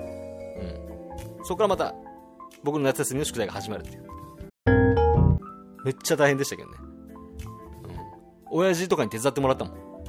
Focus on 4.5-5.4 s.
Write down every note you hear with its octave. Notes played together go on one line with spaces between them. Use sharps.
A#1 G2 A#2 C4 A#4 G#6
D#2 A#4 G#5
G#1 E2 A#2 C#3 F3